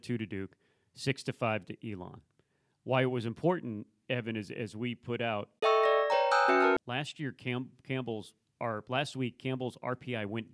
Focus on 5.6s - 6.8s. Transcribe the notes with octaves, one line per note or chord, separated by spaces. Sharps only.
A4 D#5 E5 G5 C#6 E6
D5 A#6
B4 C#5 G5 A#5
G5 G#5 D#6 E6 F#6 G6
C#4 F#4 B4 E5 C#7
A#4 A5 F6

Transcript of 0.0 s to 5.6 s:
two to Duke, six to five to Elon. Why it was important, Evan, is as we put out